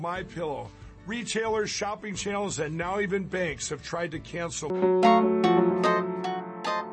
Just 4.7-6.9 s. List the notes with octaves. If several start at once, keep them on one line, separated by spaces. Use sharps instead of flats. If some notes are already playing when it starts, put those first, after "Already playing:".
Already playing: F#3
F#3
A3 F5 A#5 C#6
F#3
F3 F#4
F#3
F3
A4 C5 D#5
F#4
C5 D#5 A5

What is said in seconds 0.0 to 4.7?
My Pillow. Retailers, shopping channels, and now even banks have tried to cancel